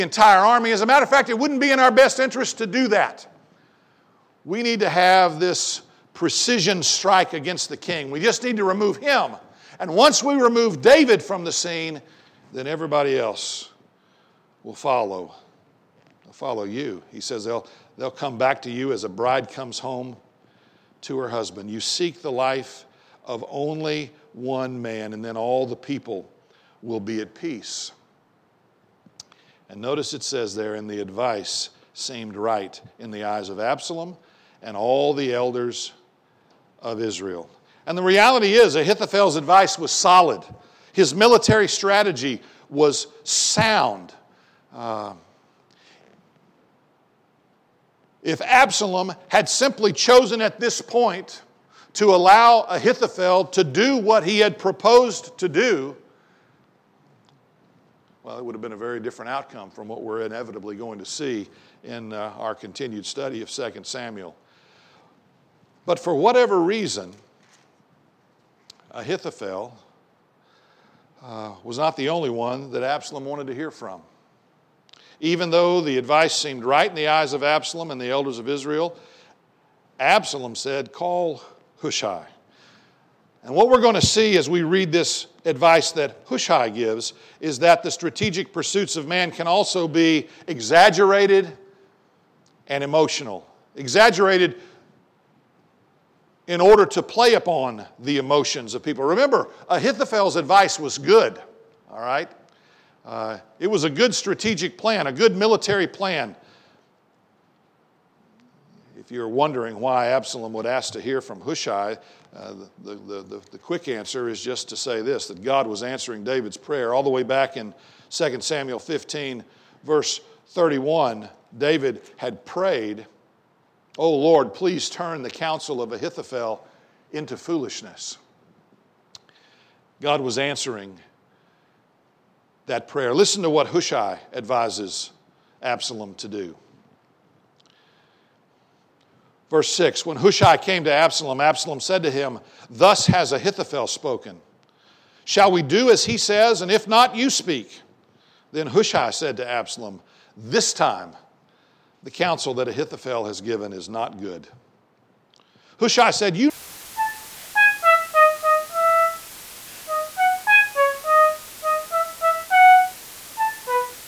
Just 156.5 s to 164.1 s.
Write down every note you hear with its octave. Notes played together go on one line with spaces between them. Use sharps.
A5
G#5
E5
D#5
D#5
E5
D#5
F#5
G#5
C#5
D#5
D#5
E5
E5
F#5
A5
B4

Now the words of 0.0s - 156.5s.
entire army. As a matter of fact, it wouldn't be in our best interest to do that. We need to have this precision strike against the king. We just need to remove him. And once we remove David from the scene, then everybody else will follow. They'll follow you. He says they'll, they'll come back to you as a bride comes home to her husband. You seek the life of only one man, and then all the people will be at peace. And notice it says there, and the advice seemed right in the eyes of Absalom and all the elders of Israel. And the reality is, Ahithophel's advice was solid. His military strategy was sound. Uh, if Absalom had simply chosen at this point to allow Ahithophel to do what he had proposed to do, well, it would have been a very different outcome from what we're inevitably going to see in uh, our continued study of 2 Samuel. But for whatever reason, Ahithophel uh, was not the only one that Absalom wanted to hear from. Even though the advice seemed right in the eyes of Absalom and the elders of Israel, Absalom said, Call Hushai. And what we're going to see as we read this advice that Hushai gives is that the strategic pursuits of man can also be exaggerated and emotional. Exaggerated in order to play upon the emotions of people. Remember, Ahithophel's advice was good, all right? Uh, it was a good strategic plan, a good military plan. If you're wondering why Absalom would ask to hear from Hushai, uh, the, the, the, the, quick answer is just to say this that God was answering David's prayer. All the way back in 2 Samuel 15, verse 31, David had prayed, Oh Lord, please turn the counsel of Ahithophel into foolishness. God was answering that prayer. Listen to what Hushai advises Absalom to do. Verse 6 When Hushai came to Absalom, Absalom said to him, Thus has Ahithophel spoken. Shall we do as he says, and if not, you speak? Then Hushai said to Absalom, This time the counsel that Ahithophel has given is not good. Hushai said, You